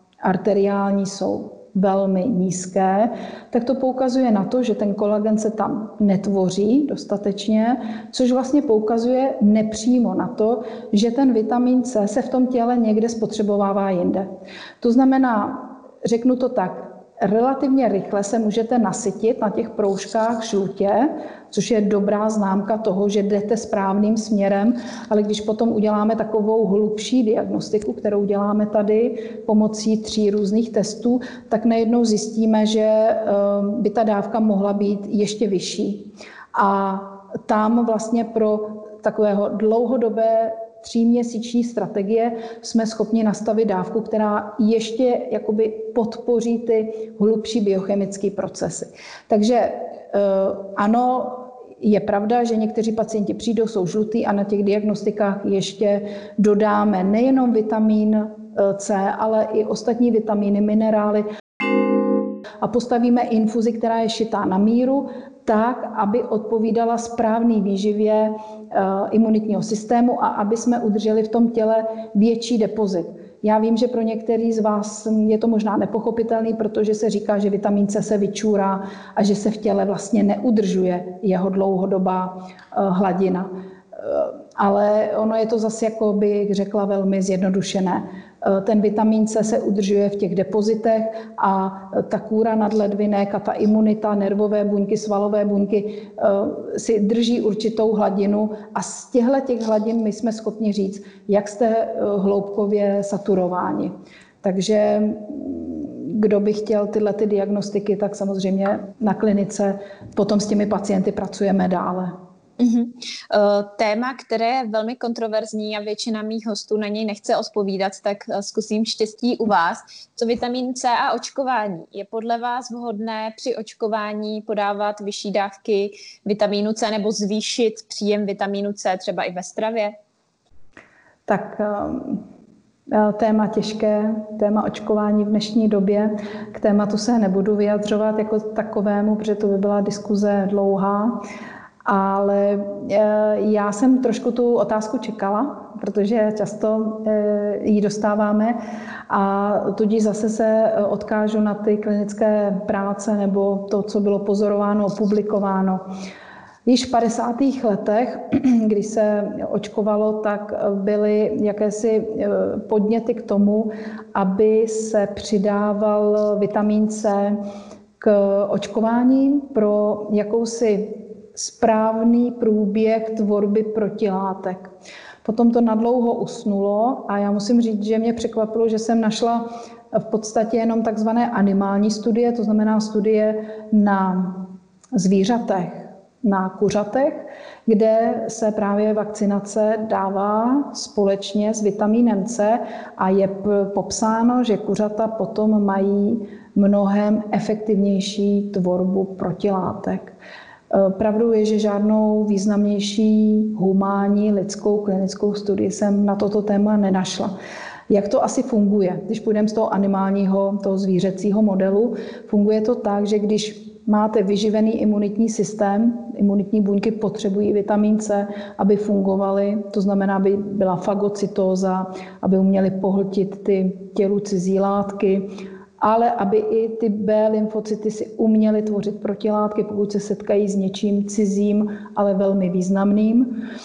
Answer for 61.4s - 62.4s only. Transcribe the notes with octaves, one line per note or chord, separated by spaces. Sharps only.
G#3 C4 D4 F#4 A#4 C5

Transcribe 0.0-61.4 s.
arteriální jsou velmi nízké, tak to poukazuje na to, že ten kolagen se tam netvoří dostatečně, což vlastně poukazuje nepřímo na to, že ten vitamin C se v tom těle někde spotřebovává jinde. To znamená, řeknu to tak, relativně rychle se můžete nasytit na těch proužkách žlutě, což je dobrá známka toho, že jdete správným směrem, ale když potom uděláme takovou hlubší diagnostiku, kterou děláme tady pomocí tří různých testů, tak najednou zjistíme, že eh, by ta dávka mohla být ještě vyšší. A tam vlastně pro takového dlouhodobé tříměsíční strategie jsme schopni nastavit dávku, která ještě jakoby podpoří ty hlubší biochemické procesy. Takže eh, ano, je pravda, že někteří pacienti přijdou, jsou žlutý a na těch diagnostikách ještě dodáme nejenom vitamin eh, C, ale i ostatní vitamíny, minerály